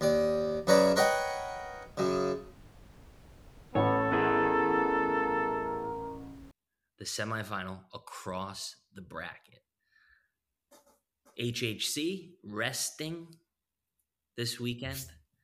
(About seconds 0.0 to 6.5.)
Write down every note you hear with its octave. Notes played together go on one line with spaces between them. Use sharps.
D#2 D5
F#2 C#3 B4 C#5 D5 A#5
A#4 B4 C#5 D#5 F#5 G5
F#2 C#3
A1 B3 A4 C#5
B3 E4 G#4 A#4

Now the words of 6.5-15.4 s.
the semifinal across the bracket. HHC resting this weekend,